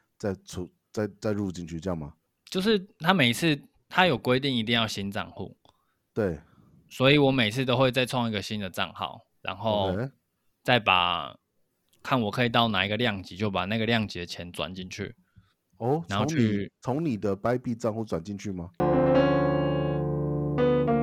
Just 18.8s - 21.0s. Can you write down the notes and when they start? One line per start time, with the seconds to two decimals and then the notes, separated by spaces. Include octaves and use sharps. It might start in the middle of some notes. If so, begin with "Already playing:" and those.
Already playing: D2 D3 F3
18.93 C4
19.06 C4
19.15 C#4
20.58 B3
20.88 A#3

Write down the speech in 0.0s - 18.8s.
再出再再入进去，这样吗？就是他每一次他有规定一定要新账户，对，所以我每次都会再创一个新的账号，然后再把.看我可以到哪一个量级，就把那个量级的钱转进去。哦，然后去从你的 Bybit 账户转进去吗？